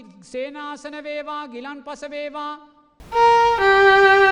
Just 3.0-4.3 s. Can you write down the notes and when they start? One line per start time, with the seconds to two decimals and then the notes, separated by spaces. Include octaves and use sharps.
3.14 A#4
3.61 G4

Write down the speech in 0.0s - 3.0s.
සේනාසන වේවා ගිලන් පස වේවා